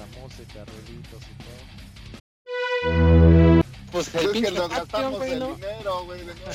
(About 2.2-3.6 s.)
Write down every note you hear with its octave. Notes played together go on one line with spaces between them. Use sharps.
B4
E2
E4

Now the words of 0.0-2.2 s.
música, ruiditos y todo.